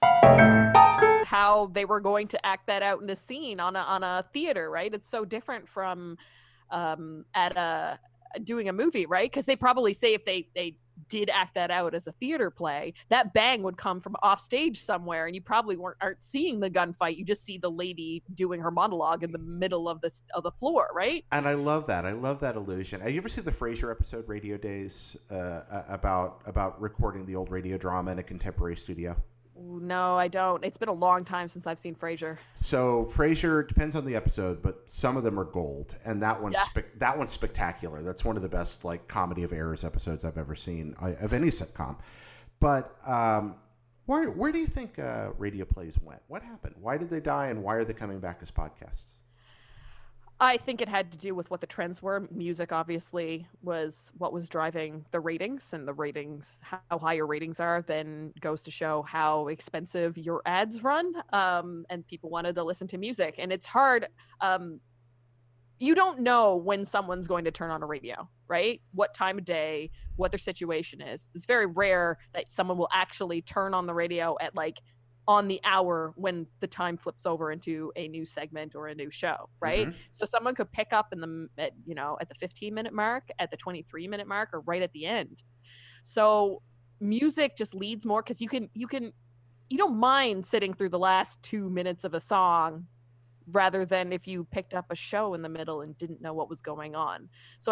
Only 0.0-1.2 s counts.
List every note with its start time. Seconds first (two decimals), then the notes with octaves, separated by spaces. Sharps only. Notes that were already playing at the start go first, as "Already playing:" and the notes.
0.02 F5 F#5 B5
0.23 F1 C#5 D#5 E5 G5
0.38 A2 E5 G6 C#7
0.75 G5 A5 A#5 D#6
0.98 A4 G#6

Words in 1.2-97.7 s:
how they were going to act that out in a scene on a on a theater, right? It's so different from um, at a doing a movie, right? Because they probably say if they they did act that out as a theater play, that bang would come from off stage somewhere, and you probably weren't aren't seeing the gunfight. You just see the lady doing her monologue in the middle of the of the floor, right? And I love that. I love that illusion. Have you ever seen the Frasier episode Radio Days uh, about about recording the old radio drama in a contemporary studio? No, I don't. It's been a long time since I've seen Frasier. So Frasier depends on the episode, but some of them are gold, and that one's Yeah. spec- that one's spectacular. That's one of the best like comedy of errors episodes I've ever seen uh, of any sitcom. But um, where where do you think uh, radio plays went? What happened? Why did they die, and why are they coming back as podcasts? I think it had to do with what the trends were. Music obviously was what was driving the ratings, and the ratings, how high your ratings are, then goes to show how expensive your ads run. Um, and people wanted to listen to music, and it's hard. Um, you don't know when someone's going to turn on a radio, right? What time of day, what their situation is. It's very rare that someone will actually turn on the radio at like on the hour when the time flips over into a new segment or a new show, right? Mhm. So someone could pick up in the at, you know at the 15 minute mark, at the 23 minute mark, or right at the end. So music just leads more because you can you can you don't mind sitting through the last two minutes of a song rather than if you picked up a show in the middle and didn't know what was going on. So